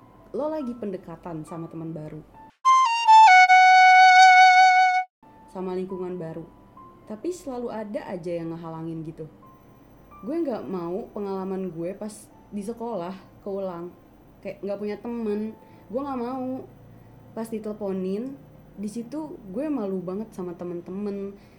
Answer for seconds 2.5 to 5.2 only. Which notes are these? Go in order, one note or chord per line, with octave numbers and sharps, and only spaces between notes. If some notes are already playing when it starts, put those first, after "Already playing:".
C6
A#5
A5
F#5
F#5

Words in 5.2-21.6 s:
sama lingkungan baru. Tapi selalu ada aja yang ngehalangin gitu. Gue nggak mau pengalaman gue pas di sekolah keulang kayak nggak punya temen gue nggak mau. Pas diteleponin di situ gue malu banget sama temen-temen